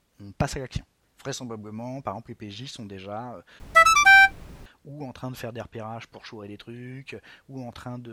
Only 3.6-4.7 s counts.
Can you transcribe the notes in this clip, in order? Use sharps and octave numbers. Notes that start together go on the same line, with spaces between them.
E5
E6
D6
G5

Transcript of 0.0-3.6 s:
On passe à l'action. Vraisemblablement, par exemple, les PJ sont déjà euh,